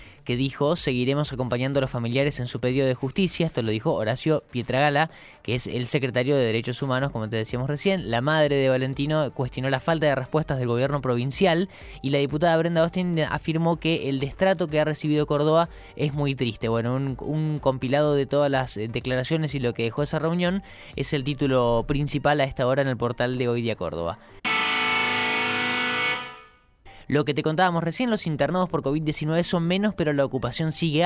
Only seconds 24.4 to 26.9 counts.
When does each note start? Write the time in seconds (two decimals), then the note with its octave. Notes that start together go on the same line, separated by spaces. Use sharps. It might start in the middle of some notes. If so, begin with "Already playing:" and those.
24.46 B3 A4